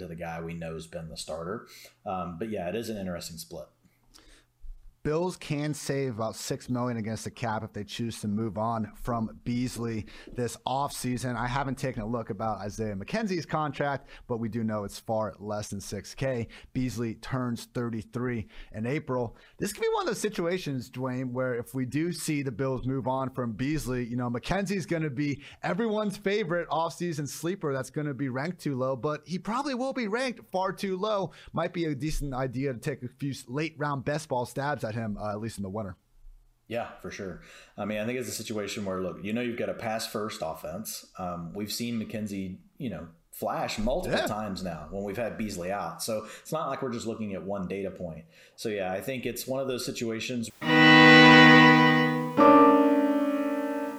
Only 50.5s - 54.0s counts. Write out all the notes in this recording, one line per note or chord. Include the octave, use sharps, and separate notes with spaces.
D#3 B3 B4
A3 C#4 D4 A#4 D6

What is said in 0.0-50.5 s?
to the guy we know has been the starter. Um, but yeah, it is an interesting split. Bills can save about six million against the cap if they choose to move on from Beasley this offseason. I haven't taken a look about Isaiah McKenzie's contract, but we do know it's far less than 6K. Beasley turns 33 in April. This could be one of those situations, Dwain, where if we do see the Bills move on from Beasley, you know, McKenzie's going to be everyone's favorite offseason sleeper that's going to be ranked too low, but he probably will be ranked far too low. Might be a decent idea to take a few late round best ball stabs at him, uh, at least in the winter. Yeah, for sure. I mean, I think it's a situation where, look, you know, you've got a pass first offense. Um, we've seen McKenzie, you know, flash multiple yeah. times now when we've had Beasley out. So it's not like we're just looking at one data point. So yeah, I think it's one of those situations